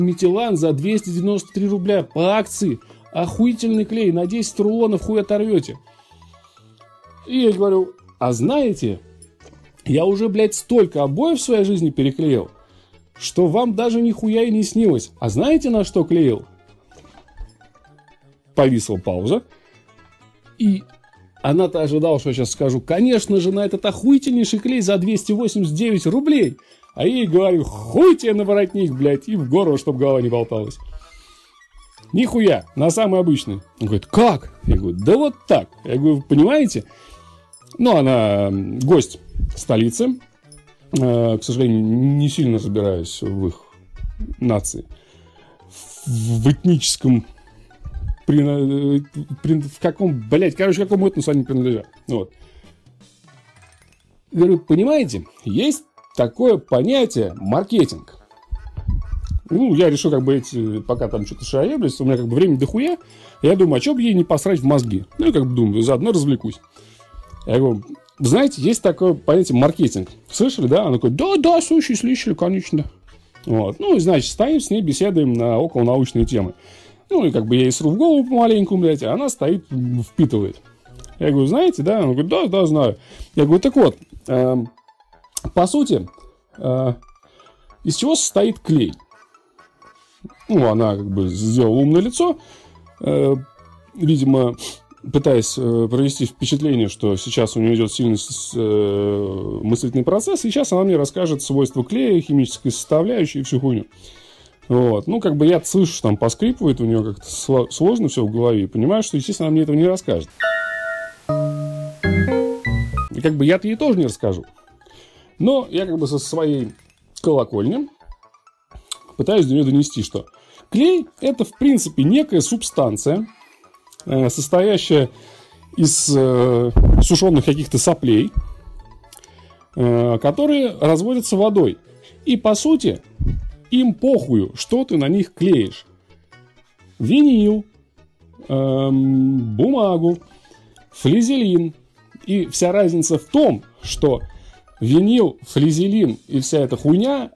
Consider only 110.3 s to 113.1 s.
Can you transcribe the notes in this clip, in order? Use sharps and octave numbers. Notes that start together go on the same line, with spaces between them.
E5 F6 F#6 A6 A#6
D3 D#5
F#2 E3 G3 G#6 C7
C4 A#4
C2 A#2 B6
C2 D#6